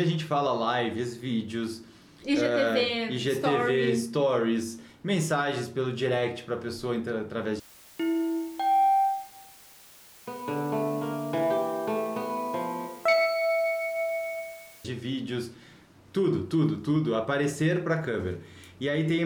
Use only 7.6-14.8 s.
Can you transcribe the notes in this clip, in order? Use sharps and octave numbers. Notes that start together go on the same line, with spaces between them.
E4
G5
B3
D3
A3
A#3
E3
G4
A3
B3
F3
E5 C#7